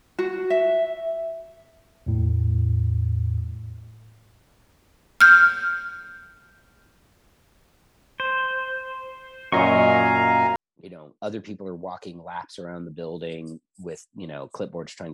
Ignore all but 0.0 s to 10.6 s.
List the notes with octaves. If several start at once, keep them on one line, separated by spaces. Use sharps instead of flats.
F#4
E5
E2 A2
F6 G6
C5
F#2 A#2 D#5 F5 G#5 A#5 C#6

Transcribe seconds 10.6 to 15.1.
you know, other people are walking laps around the building with, you know, clipboards trying